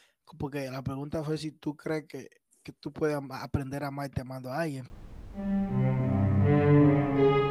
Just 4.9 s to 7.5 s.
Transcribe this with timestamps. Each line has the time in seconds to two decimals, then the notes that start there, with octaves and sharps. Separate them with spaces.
5.35 G3
5.73 C3
6.04 G2
6.41 D3
6.83 C#3
7.17 G#4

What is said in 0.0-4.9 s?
Porque la pregunta fue si tú crees que, que tú puedes aprender a amarte amando a alguien.